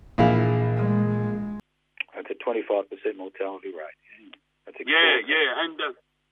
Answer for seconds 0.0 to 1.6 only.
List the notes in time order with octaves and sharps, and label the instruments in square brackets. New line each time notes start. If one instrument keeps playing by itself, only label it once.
[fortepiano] A#1 E4 F5 [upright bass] A#2 E3 [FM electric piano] A#3 G#4
[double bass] G#3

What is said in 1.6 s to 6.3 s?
That's a 25% mortality rate. That's yeah, yeah, and uh,